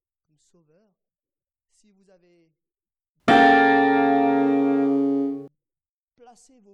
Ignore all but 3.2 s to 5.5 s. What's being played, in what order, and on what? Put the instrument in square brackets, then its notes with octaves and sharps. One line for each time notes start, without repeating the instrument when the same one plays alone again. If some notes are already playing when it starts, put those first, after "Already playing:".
[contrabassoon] C#3 [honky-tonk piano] A#3 [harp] A4 G5